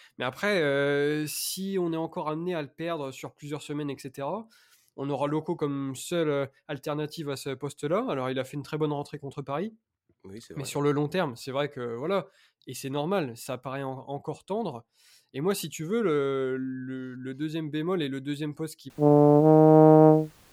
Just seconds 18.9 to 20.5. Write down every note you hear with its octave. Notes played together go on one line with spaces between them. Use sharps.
D3
D#3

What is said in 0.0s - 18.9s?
Mais après, euh, si on est encore amené à le perdre sur plusieurs semaines, etc., on aura Loco comme seule euh, alternative à ce poste-là. Alors, il a fait une très bonne rentrée contre Paris, oui, c'est mais vrai. sur le long terme, c'est vrai que voilà, et c'est normal, ça paraît en- encore tendre. Et moi, si tu veux, le, le, le deuxième bémol et le deuxième poste qui